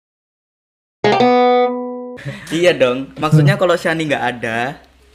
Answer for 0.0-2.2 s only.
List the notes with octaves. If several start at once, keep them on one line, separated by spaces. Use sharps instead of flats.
G#3
G4
B3